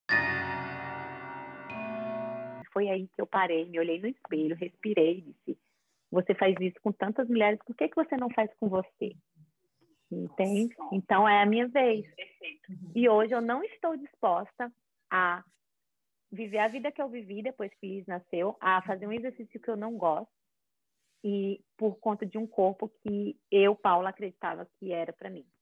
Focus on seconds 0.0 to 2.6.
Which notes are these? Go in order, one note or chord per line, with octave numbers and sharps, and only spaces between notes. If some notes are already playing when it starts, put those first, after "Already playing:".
F#1 C2 F#2 F#4 F#5 A6 A#6 D#7
B2 A3 D#7